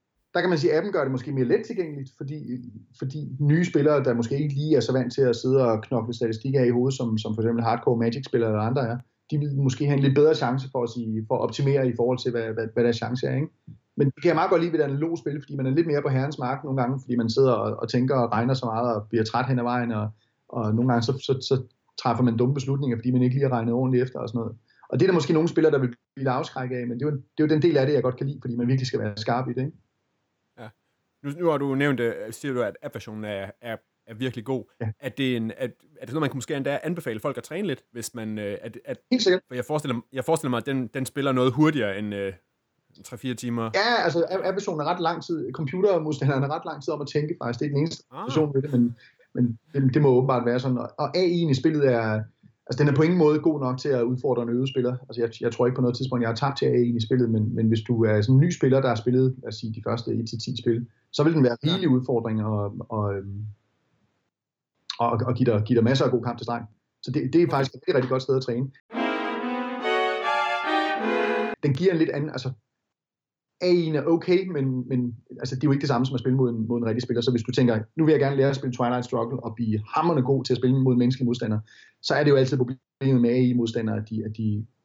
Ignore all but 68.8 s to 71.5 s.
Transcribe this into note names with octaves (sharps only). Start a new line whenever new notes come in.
A#3 C4 D#4 E4 G#4 A#4
B3 C4
F#4 A4 C#5 D#5 F#5
D5 F5 G#5 A5
D#4 F#4 G4 D5 G5
A3 A#3 C4 F4 G#4 B4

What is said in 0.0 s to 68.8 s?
der kan man sige, at appen gør det måske mere let tilgængeligt, fordi, fordi nye spillere, der måske ikke lige er så vant til at sidde og knokle statistik af i hovedet, som, som for eksempel hardcore Magic-spillere eller andre er, de vil måske have en lidt bedre chance for at, sige, for at optimere i forhold til, hvad, hvad, hvad deres chance er. Ikke? Men det kan jeg meget godt lide ved et analog spil, fordi man er lidt mere på herrens mark nogle gange, fordi man sidder og, og tænker og regner så meget og bliver træt hen ad vejen, og, og nogle gange så, så, så træffer man dumme beslutninger, fordi man ikke lige har regnet ordentligt efter og sådan noget. Og det er der måske nogle spillere, der vil blive afskrækket af, men det er, jo, det er jo den del af det, jeg godt kan lide, fordi man virkelig skal være skarp i det. Ikke? Ja. Nu, nu har du nævnt, siger du, at app-versionen er, er er virkelig god. Ja. At det er, en, at, er det noget, man kan måske endda anbefale folk at træne lidt, hvis man... Øh, at, at, Helt sikkert. For jeg forestiller, jeg forestiller mig, at den, den spiller noget hurtigere end øh, 3-4 timer. Ja, altså applicationen er ret lang tid, computermodstanderen er ret lang tid om at tænke faktisk, det er den eneste ah. version ved det, men, men det, det må åbenbart være sådan. Og AI'en i spillet er, altså den er på ingen måde god nok til at udfordre en øvet spiller. Altså jeg, jeg tror ikke på noget tidspunkt, jeg har tabt til AI'en i spillet, men, men hvis du er sådan en ny spiller, der har spillet, lad os sige, de første 1-10 spil, så vil den være rigelig udfordring og, og, øhm, og, og give, dig, give dig masser af god kamp til streng. Så det, det er faktisk et rigtig godt sted at træne.